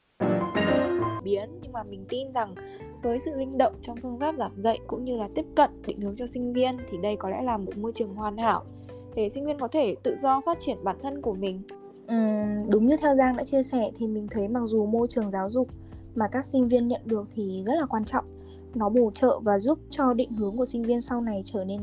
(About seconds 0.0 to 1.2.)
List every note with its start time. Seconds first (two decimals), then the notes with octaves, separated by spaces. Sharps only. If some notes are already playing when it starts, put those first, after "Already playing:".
0.20 A#2 E3 F#3 G3 D4
0.41 C6
0.55 F#2 E3 G#3 A#6 F7
0.67 C4 D4 C5 D#5
0.84 F4
0.98 A2 C6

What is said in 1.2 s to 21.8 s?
biến nhưng mà mình tin rằng với sự linh động trong phương pháp giảng dạy cũng như là tiếp cận định hướng cho sinh viên thì đây có lẽ là một môi trường hoàn hảo để sinh viên có thể tự do phát triển bản thân của mình. Ừ, đúng như theo Giang đã chia sẻ thì mình thấy mặc dù môi trường giáo dục mà các sinh viên nhận được thì rất là quan trọng nó bổ trợ và giúp cho định hướng của sinh viên sau này trở nên